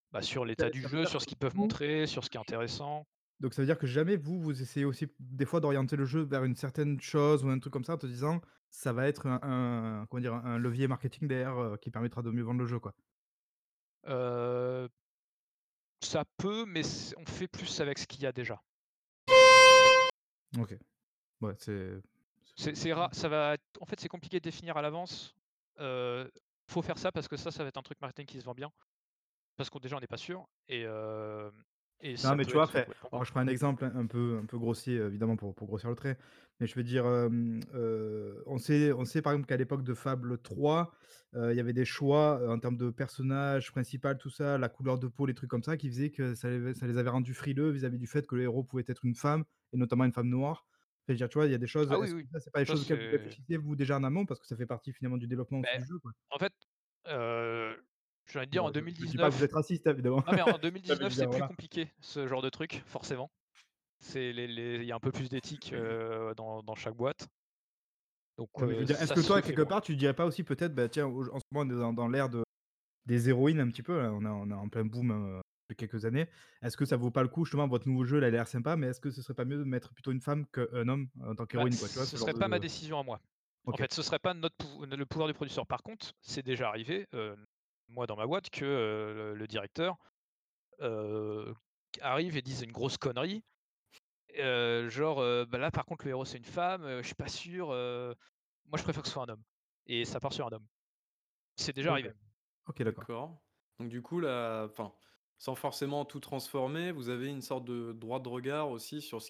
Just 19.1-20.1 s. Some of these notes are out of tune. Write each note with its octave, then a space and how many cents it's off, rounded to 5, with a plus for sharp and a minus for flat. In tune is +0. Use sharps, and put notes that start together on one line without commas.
C5 -10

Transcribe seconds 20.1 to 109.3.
OK. Ouais, c'est C'est c'est rare, ça va être en fait, c'est compliqué de définir à l'avance, heu faut faire ça parce que ça, ça va être un truc marketing qui se vend bien. Parce qu'on déjà on n'est pas sûr et hem et Non, mais tu vois, complètement alors je prends un exemple un un peu un peu grossier, évidemment pour pour grossir le trait. Mais je veux dire, hem, heu, on sait on sait par exemple qu'à l'époque de Fable 3, heu, il y avait des choix, en termes de personnage principal, tout ça, la couleur de peau, les trucs comme ça, qui faisaient que ça les ça les avait rendus frileux vis-à-vis du fait que le héros pouvait être une femme et notamment une femme noire. Je veux dire, tu vois, il y a des choses Ah oui, oui, ça, c'est pas des ça choses auxquelles vous c'est réfléchissiez vous déjà en amont? Parce que ça fait partie finalement du développement Beh, du jeu, quoi? en fait, j'ai envie de dire en Bon, je je dis pas que vous 2019 êtes raciste, évidemment. mais en Non, mais je 2019 veux c'est plus voilà. compliqué ce genre de truc, forcément. C'est les les il y a un peu plus d'éthique, heu, dans dans chaque boîte. Donc dire, est-ce que toi, quelque part, tu dirais pas aussi peut-être, bah tiens, en ce moment, on est dans dans l'ère de des héroïnes un petit peu là, on est on est en plein boom, heu, depuis quelques années. Est-ce que ça vaut pas le coup justement, votre nouveau jeu, il a l'air sympa, mais est-ce que ce serait pas mieux de mettre plutôt une femme qu'un homme en tant Bah, qu'héroïne, quoi? Tu vois, ce ce serait pas ma de décision à moi. En OK. fait, ce serait pas notre pou le pouvoir du producteur. Par contre, c'est déjà arrivé, heu, moi dans ma boîte que, le le directeur, arrive et dise une grosse connerie, genre, «Bah là par contre le héros c'est une femme, je suis pas sûr, moi je préfère que ce soit un homme» et ça part sur un homme. C'est déjà OK. arrivé. OK, d'accord. Donc du coup là, enfin, sans forcément tout transformer, vous avez une sorte de droit de regard aussi sur ce